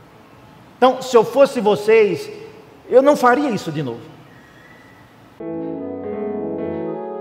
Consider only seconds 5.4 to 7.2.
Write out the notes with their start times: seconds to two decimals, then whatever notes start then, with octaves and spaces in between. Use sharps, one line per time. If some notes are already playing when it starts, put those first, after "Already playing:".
Already playing: E3 A3
5.49 F#2
5.77 B3
6.03 F#2 G#3
6.12 A3
6.19 G#3
6.32 E3
6.58 F#3 A3
6.86 G#4